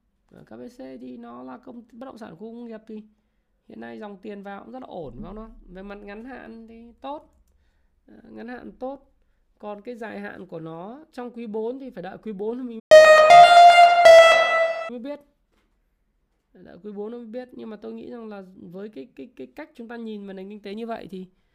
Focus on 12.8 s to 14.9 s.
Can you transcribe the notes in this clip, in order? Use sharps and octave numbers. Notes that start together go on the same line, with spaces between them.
D#5
F5
E5